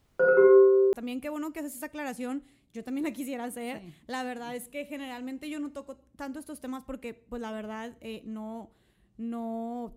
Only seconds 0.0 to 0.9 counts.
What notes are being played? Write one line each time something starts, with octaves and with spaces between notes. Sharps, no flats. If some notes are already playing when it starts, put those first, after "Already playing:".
C5
A#4
G4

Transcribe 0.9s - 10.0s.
También qué bueno que haces esa aclaración, yo también la quisiera hacer. La verdad es que generalmente yo no toco tanto estos temas porque pues la verdad eh, no no,